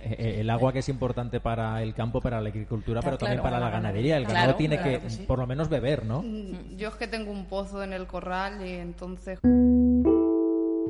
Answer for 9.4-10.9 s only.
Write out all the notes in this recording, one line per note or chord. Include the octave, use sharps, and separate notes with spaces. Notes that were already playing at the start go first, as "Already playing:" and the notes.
D2 B3
E4 G4 A4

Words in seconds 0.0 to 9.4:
Eh, eh, el agua que es importante para el campo, para la agricultura, pero también claro, para la para la ganadería. El Claro, tiene claro que, que sí. por lo menos, beber, ¿no? Mm, Yo es que tengo un pozo en el corral y entonces